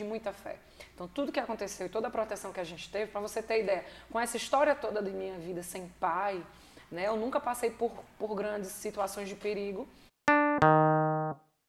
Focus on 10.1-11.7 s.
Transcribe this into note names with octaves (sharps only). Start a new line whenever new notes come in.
D4
D#3